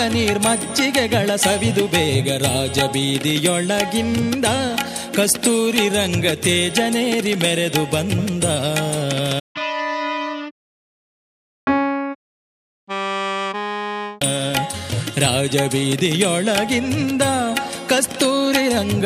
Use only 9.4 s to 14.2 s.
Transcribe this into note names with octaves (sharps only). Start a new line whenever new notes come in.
D4 D#5 B5
C#4
G3
G#3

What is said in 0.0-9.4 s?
ನೀರ್ಮಜ್ಜಿಗೆಗಳ ಸವಿದು ಬೇಗ ರಾಜ ಬೀದಿಯೊಳಗಿಂದ, ಕಸ್ತೂರಿ ರಂಗ ತೇಜನೇರಿ ಮೆರೆದು ಬಂದ.